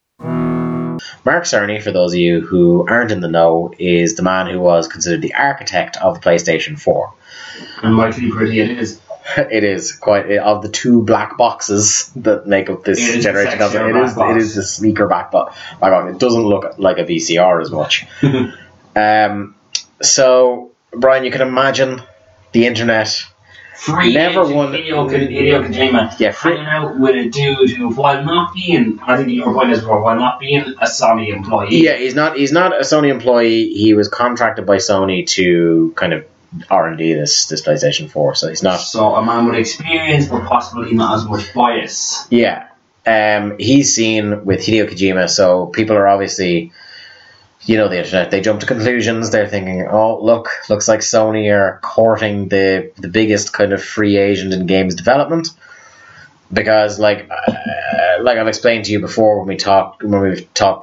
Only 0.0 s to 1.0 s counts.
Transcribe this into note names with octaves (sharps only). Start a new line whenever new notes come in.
B2 E3